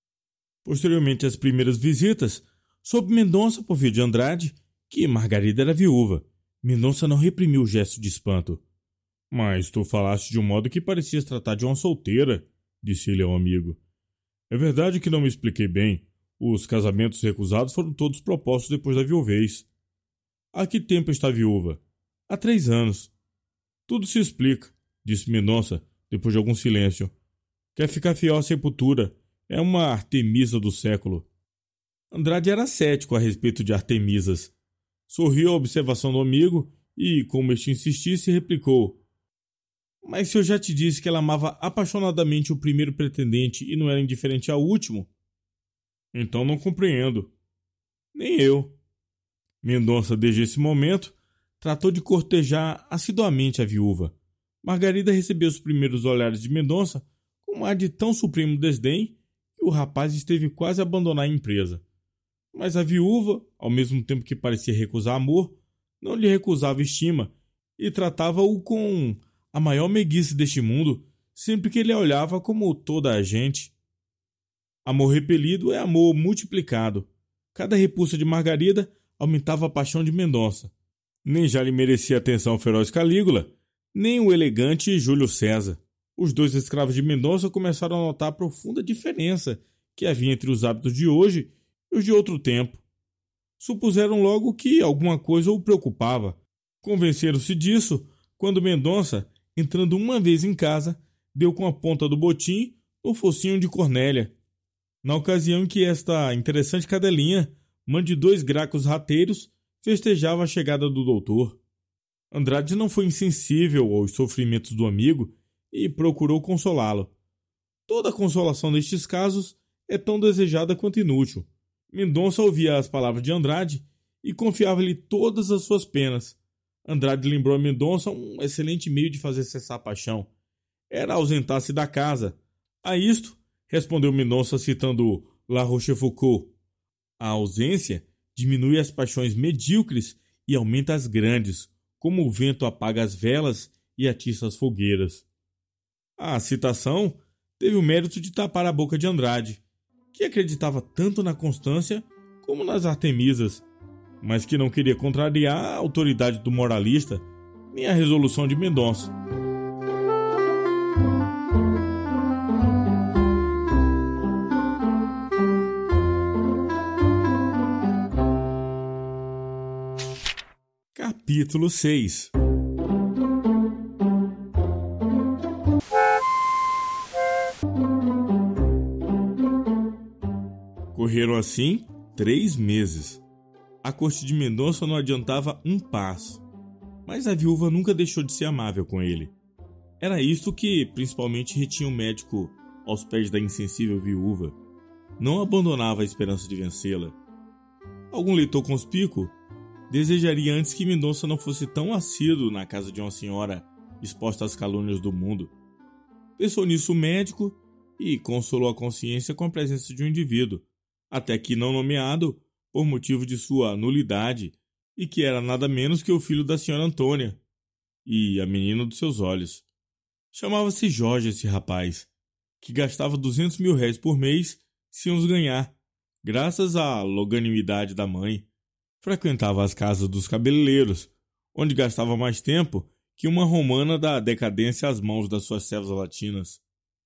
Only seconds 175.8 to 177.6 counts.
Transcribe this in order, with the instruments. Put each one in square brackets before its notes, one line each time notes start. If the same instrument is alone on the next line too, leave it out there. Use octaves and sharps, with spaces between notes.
[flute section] A4 C5 F#5 G#5
C6
C5 F5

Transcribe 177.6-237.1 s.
Correram assim três meses. A corte de Mendonça não adiantava um passo, mas a viúva nunca deixou de ser amável com ele. Era isto que principalmente retinha o médico aos pés da insensível viúva. Não abandonava a esperança de vencê-la. Algum leitor conspícuo desejaria antes que Mendonça não fosse tão assíduo na casa de uma senhora exposta às calúnias do mundo. Pensou nisso o médico e consolou a consciência com a presença de um indivíduo até que não nomeado por motivo de sua nulidade, e que era nada menos que o filho da senhora Antônia e a menina dos seus olhos. Chamava-se Jorge esse rapaz, que gastava duzentos mil réis por mês sem os ganhar, graças à loganimidade da mãe. Frequentava as casas dos cabeleireiros, onde gastava mais tempo que uma romana da decadência às mãos das suas servas latinas.